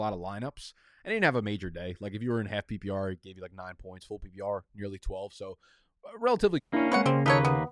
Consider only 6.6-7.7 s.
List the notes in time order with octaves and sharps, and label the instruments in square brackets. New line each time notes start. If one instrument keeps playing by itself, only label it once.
[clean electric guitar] A#3 C#4 [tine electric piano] D4 E4
[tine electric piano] G#3 C4 [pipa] B4 C#5 F#5
[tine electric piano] C#3 [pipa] G3 C4
[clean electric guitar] D#2 A#3 B4 [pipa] D#4 A4 C#5
[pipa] B3